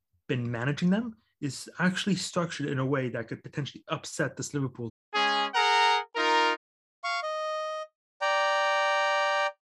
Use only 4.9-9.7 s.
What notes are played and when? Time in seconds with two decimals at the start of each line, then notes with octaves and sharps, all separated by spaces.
5.14 G#3 C#4 G#4
5.55 G#4 A#4 F#5 A#5
6.16 D#4 F4 A#4
7.04 F5 C#6
7.23 D#5
8.21 D5 G5 A#5